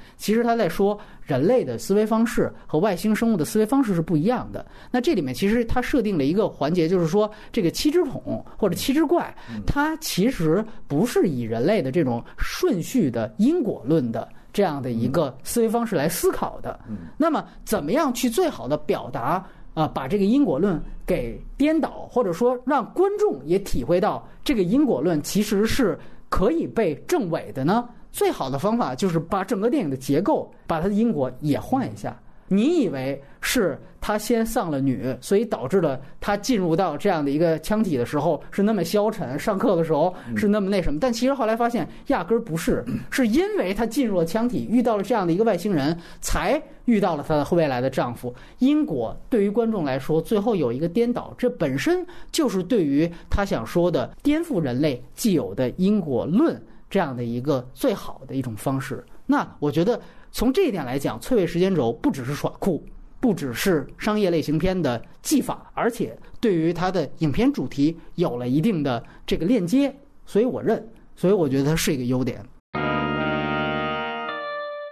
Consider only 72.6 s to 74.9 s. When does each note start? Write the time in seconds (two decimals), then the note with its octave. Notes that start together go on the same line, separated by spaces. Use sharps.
72.75 D2 B2 A#3 D#4 D#5 F5
73.18 D#3
74.29 D5